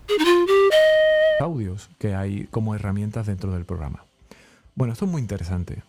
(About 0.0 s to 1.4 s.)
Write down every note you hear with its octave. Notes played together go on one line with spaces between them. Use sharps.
G#4
D#4
F4
G4
D#5